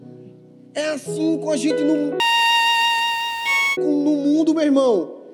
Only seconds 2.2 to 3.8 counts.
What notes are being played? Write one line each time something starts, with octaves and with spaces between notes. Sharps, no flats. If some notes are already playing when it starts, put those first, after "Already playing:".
Already playing: A#5
C#6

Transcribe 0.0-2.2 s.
É assim com a gente no,